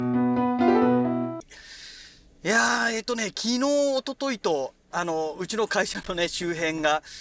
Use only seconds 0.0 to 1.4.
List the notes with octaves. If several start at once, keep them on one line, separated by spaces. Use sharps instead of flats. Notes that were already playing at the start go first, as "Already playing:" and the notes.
Already playing: B2
B3
B3 B4
B3 F4
G4
A4
B2 B4
E4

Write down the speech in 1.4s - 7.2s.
いやー、えっ、とね、昨日、一昨日と、あの、うちの会社のね、周辺が、